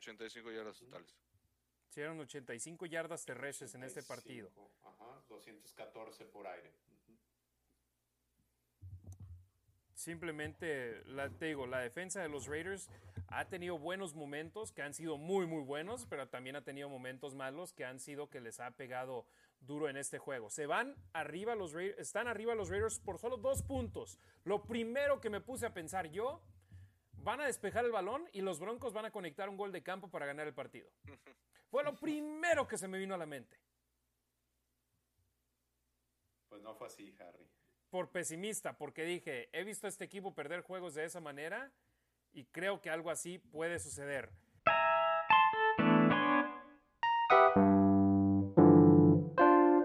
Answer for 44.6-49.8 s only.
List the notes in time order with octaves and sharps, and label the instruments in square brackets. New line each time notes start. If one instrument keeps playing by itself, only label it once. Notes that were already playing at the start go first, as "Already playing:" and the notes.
[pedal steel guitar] E5 G#5 A#5
A5 C6
A4
E3 A3 B3 D4
B3 D4 C#5 G#5 C6
[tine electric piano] A#5
G4 B4 E5 F#5 D#6
G2
G2 D3 E3 F3
D4 F4 C5